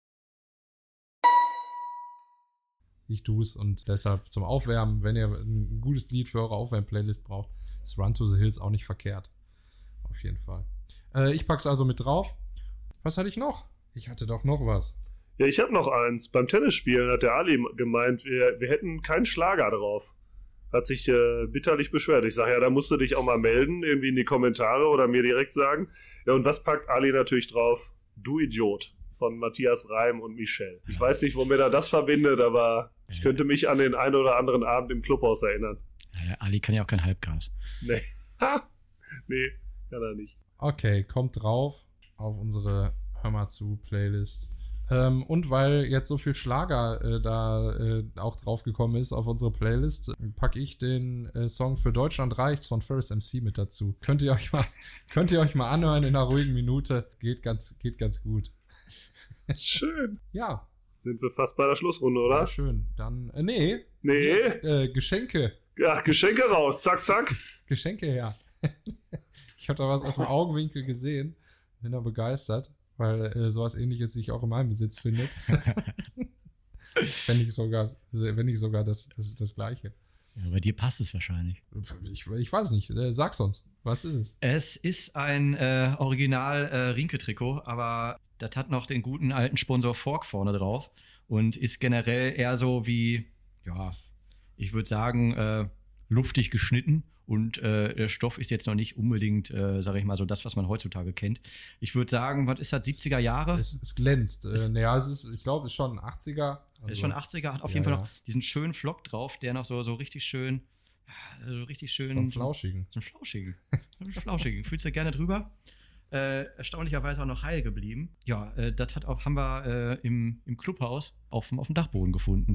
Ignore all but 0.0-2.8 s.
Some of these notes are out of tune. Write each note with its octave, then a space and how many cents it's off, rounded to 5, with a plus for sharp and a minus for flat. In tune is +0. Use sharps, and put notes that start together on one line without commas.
B5 -30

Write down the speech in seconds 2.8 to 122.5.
ich tue es und deshalb zum Aufwärmen, wenn ihr ein gutes Lied für eure Aufwärm-Playlist braucht, ist Run to the Hills auch nicht verkehrt. Auf jeden Fall. Äh, ich pack's also mit drauf. Was hatte ich noch? Ich hatte doch noch was. Ja, ich habe noch eins. Beim Tennisspielen hat der Ali gemeint, wir, wir hätten keinen Schlager drauf. Hat sich äh, bitterlich beschwert. Ich sage, ja, da musst du dich auch mal melden, irgendwie in die Kommentare oder mir direkt sagen. Ja, und was packt Ali natürlich drauf? Du Idiot von Matthias Reim und Michel. Ich weiß nicht, womit er das verbindet, aber ich könnte mich an den ein oder anderen Abend im Clubhaus erinnern. Ja, Ali kann ja auch kein Halbgas. Nee. Ha! nee, kann er nicht. Okay, kommt drauf auf unsere Hör mal zu Playlist. Ähm, und weil jetzt so viel Schlager äh, da äh, auch drauf gekommen ist auf unsere Playlist, packe ich den äh, Song für Deutschland reicht's von Ferris MC mit dazu. Könnt ihr euch mal, könnt ihr euch mal anhören in einer ruhigen Minute. Geht ganz, geht ganz gut. Schön. Ja, Sind wir fast bei der Schlussrunde, sehr oder? schön. Dann, äh, nee, Nee. äh, Geschenke. Ach, Geschenke raus. Zack, zack. Geschenke her. ich habe da was aus dem Augenwinkel gesehen. Bin da begeistert, weil äh, sowas ähnliches sich auch in meinem Besitz findet. wenn nicht sogar, wenn nicht sogar das, das das Gleiche. Ja, bei dir passt es wahrscheinlich. Ich, ich weiß nicht, äh, sag's uns. Was ist es? Es ist ein äh, Original äh, Rinke-Trikot, aber das hat noch den guten alten Sponsor Fork vorne drauf und ist generell eher so wie, ja, ich würde sagen, äh, luftig geschnitten und äh, der Stoff ist jetzt noch nicht unbedingt, äh, sage ich mal, so das, was man heutzutage kennt. Ich würde sagen, was ist das, 70er Jahre? Es, es glänzt. Äh, Es- naja, es ist, ich glaube, es ist schon 80er. Also, ist schon 80er, hat auf ja, jeden Fall noch diesen schönen Flock drauf, der noch so, so richtig schön, so richtig schön. Schon flauschigen. So einen flauschigen. So einen flauschigen. Fühlst du gerne drüber? Äh, erstaunlicherweise auch noch heil geblieben. Ja, äh, das hat auch, haben wir äh, im, im Clubhaus auf dem Dachboden gefunden